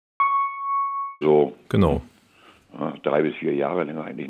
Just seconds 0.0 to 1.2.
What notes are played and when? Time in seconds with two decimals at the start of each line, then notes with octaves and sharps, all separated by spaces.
0.20 C#6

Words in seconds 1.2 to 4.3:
so. Genau. Ja, drei bis vier Jahre länger eigentlich